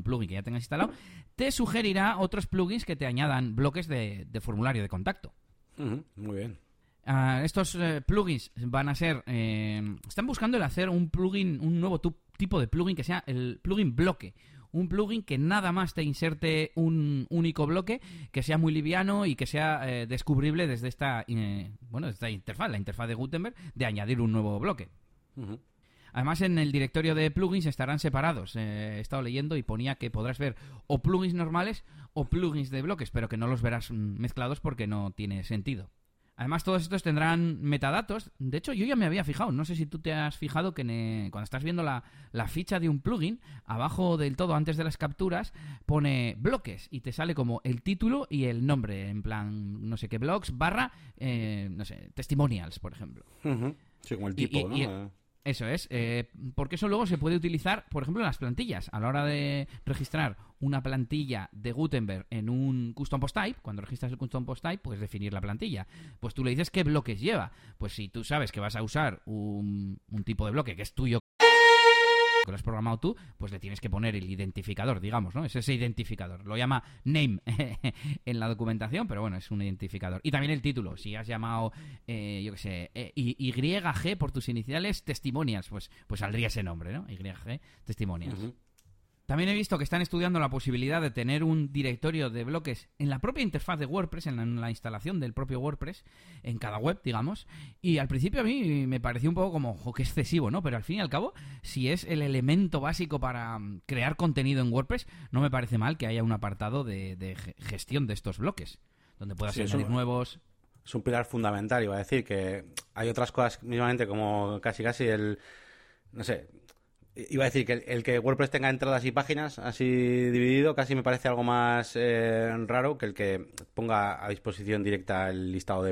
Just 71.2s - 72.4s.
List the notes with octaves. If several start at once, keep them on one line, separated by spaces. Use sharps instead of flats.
A#4
A#4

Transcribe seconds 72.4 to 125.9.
que lo has programado tú, pues le tienes que poner el identificador, digamos, ¿no? Es ese identificador. Lo llama name en la documentación, pero bueno, es un identificador. Y también el título. Si has llamado, eh, yo qué sé, eh, YG por tus iniciales, testimonials, pues, pues saldría ese nombre, ¿no? YG, testimonials. También he visto que están estudiando la posibilidad de tener un directorio de bloques en la propia interfaz de WordPress, en la, instalación del propio WordPress, en cada web, digamos. Y al principio a mí me pareció un poco como, ojo, que excesivo, ¿no? Pero al fin y al cabo, si es el elemento básico para mm, crear contenido en WordPress, no me parece mal que haya un apartado de, gestión de estos bloques, donde puedas añadir nuevos. Es un pilar fundamental, iba a decir, que hay otras cosas mismamente como casi casi el no sé, Iba a decir que el, que WordPress tenga entradas y páginas así dividido casi me parece algo más eh, raro que el que ponga a disposición directa el listado de